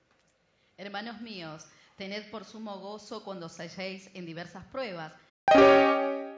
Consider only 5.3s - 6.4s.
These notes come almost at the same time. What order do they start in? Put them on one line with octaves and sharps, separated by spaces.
G5 D#5 C#4 G4 C#5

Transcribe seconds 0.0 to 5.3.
Hermanos míos, tened por sumo gozo cuando os halléis en diversas pruebas,